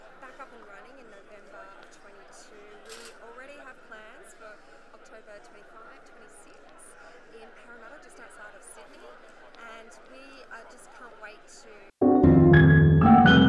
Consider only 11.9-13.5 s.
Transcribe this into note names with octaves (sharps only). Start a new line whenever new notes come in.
C4 D4 F#4
D1 F2 D#3 C4 F4
D#1 G#6
E3 A3 A#3 F#5 G5 E6
F1 G3 F#6 G7